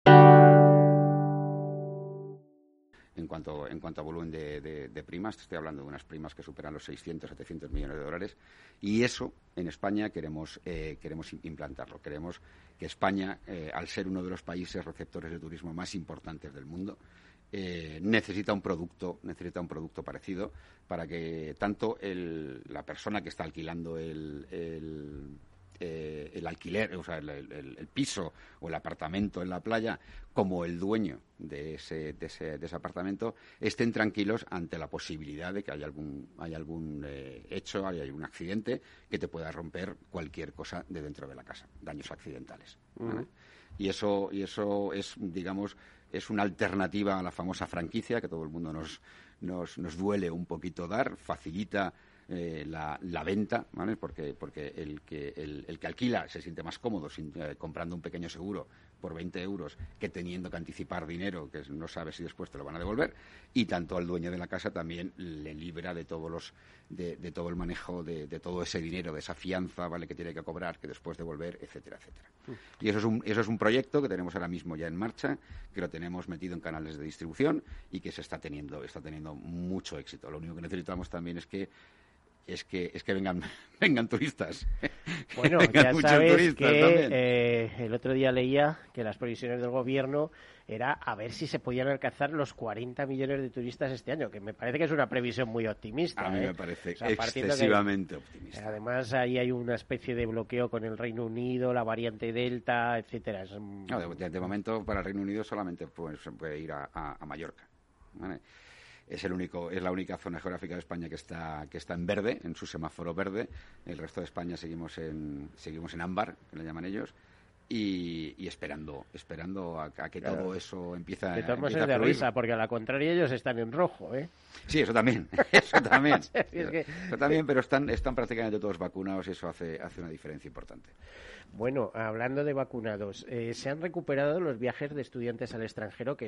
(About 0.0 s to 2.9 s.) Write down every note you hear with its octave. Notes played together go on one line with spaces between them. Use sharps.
D3 G3 F#4 G4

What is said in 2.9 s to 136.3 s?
en cuanto, en cuanto a volumen de, primas. Estoy hablando de unas primas que superan los 600, 700 millones de dólares. Y eso en España queremos, eh, queremos implantarlo. Queremos que España, eh, al ser uno de los países receptores de turismo más importantes del mundo, eh, necesita un producto necesita un producto parecido para que tanto la persona que está alquilando el, eh, el alquiler, o sea, el, piso o el apartamento en la playa, como el dueño de ese, de ese, de ese apartamento, estén tranquilos ante la posibilidad de que haya algún, haya algún eh, hecho, haya algún accidente que te pueda romper cualquier cosa de dentro de la casa, daños accidentales. Y eso, y eso es, digamos, es una alternativa a la famosa franquicia que todo el mundo nos, nos, nos duele un poquito dar, facilita eh, la, la, venta, ¿vale? Porque, porque el, que, el, que alquila se siente más cómodo eh, comprando un pequeño seguro por 20 euros que teniendo que anticipar dinero que no sabe si después te lo van a devolver y tanto al dueño de la casa también le libra de todos los de, todo el manejo de, todo ese dinero de esa fianza vale que tiene que cobrar que después devolver etcétera etcétera mm. y eso es un eso es un proyecto que tenemos ahora mismo ya en marcha que lo tenemos metido en canales de distribución y que se está teniendo está teniendo mucho éxito lo único que necesitamos también es que es que es que vengan vengan turistas. Bueno, ya sabes que eh, el otro día leía que las previsiones del gobierno era a ver si se podían alcanzar los 40 millones de turistas este año, que me parece que es una previsión muy optimista. A mí ¿eh? me parece excesivamente optimista. Además, ahí hay una especie de bloqueo con el Reino Unido, la variante Delta, etcétera. de, momento, para el Reino Unido solamente pues, se puede ir a, a Mallorca. ¿vale? Es el único es la única zona geográfica de España que está que está en verde en su semáforo verde. El resto de España seguimos en seguimos en ámbar que le llaman ellos y, esperando esperando a, que todo eso empiece a de todas maneras de risa porque a la contraria ellos están en rojo eh sí eso también eso también. Eso también pero están están prácticamente todos vacunados y eso hace hace una diferencia importante. Bueno, hablando de vacunados, eh, se han recuperado los viajes de estudiantes al extranjero, que